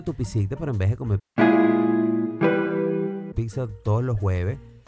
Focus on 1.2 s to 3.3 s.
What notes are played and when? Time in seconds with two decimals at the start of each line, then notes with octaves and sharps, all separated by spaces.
1.38 A#2 G#3 E4 F4 G#4
2.41 E3 G3 B4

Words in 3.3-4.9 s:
pizza todos los jueves,